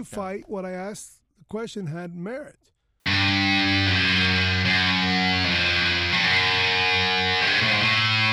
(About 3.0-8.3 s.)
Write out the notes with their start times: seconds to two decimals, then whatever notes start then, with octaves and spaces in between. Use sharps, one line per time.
3.07 G2
3.86 F#2
4.65 F#2
5.44 F2
6.12 G2
6.23 F#2
7.41 G2
7.51 G#2
7.61 A2
7.70 G#2
7.81 A2